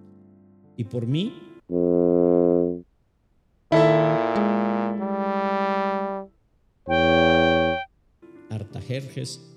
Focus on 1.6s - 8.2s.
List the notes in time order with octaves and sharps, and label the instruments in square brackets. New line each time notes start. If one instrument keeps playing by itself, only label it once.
[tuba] F2
[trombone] A#2 [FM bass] D#3 [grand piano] E4 A4 E5
[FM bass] G#3
[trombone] G3
[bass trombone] E2 [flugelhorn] C#5 [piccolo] G5